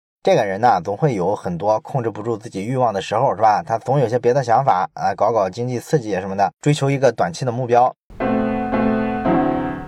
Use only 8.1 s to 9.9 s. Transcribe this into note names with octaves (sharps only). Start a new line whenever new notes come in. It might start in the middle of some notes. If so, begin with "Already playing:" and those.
B2 A3 C4
B2 A3 C4
E2 D3 F#3 C4 E4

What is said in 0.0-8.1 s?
这个人呢，总会有很多控制不住自己欲望的时候，是吧？他总有些别的想法啊，搞搞经济刺激什么的，追求一个短期的目标。